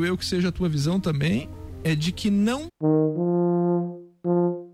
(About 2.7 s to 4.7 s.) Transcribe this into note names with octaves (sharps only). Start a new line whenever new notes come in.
D#3
F3
F3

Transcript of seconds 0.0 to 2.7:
eu que seja a tua visão também, é de que não